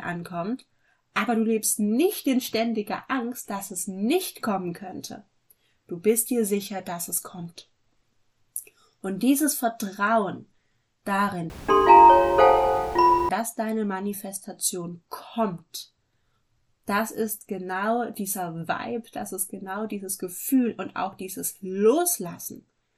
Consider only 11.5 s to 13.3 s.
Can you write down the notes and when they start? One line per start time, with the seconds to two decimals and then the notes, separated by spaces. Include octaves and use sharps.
11.68 D4 G4 A4 C6
11.86 F4 F5 G#5 A#5
12.09 C#5
12.38 A4 C5 F5 F#5 G#5 A5
12.95 F4 B5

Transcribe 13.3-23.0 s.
dass deine Manifestation kommt, das ist genau dieser Vibe, das ist genau dieses Gefühl und auch dieses Loslassen,